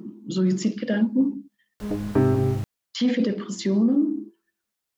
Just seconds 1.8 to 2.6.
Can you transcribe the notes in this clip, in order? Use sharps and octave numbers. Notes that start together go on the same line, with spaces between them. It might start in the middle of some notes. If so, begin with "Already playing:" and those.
Already playing: G#3
G#2
G#2 C3
C3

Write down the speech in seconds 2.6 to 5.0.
tiefe Depressionen,